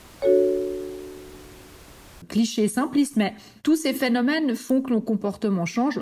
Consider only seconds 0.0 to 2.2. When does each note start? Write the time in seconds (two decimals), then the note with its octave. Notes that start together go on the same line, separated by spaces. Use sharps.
0.22 D4 F#4 A4 C#5